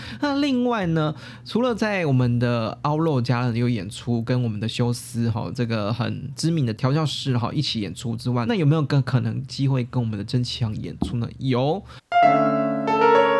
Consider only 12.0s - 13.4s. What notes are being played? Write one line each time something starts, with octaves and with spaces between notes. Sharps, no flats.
F5
D3 A3 C#4 E5
A4
A#4
C#5